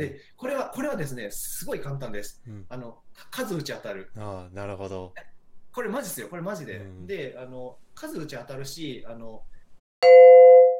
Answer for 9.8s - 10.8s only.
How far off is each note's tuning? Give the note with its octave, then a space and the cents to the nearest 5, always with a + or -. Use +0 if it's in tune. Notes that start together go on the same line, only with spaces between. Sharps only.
C5 -45 F5 +10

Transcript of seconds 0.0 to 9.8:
でこれはこれはですね、すごい簡単です。うんあの数打ち当たる。ああ、なるほど。これマジですよ、これマジで。うんであの、数打ち当たるし、あの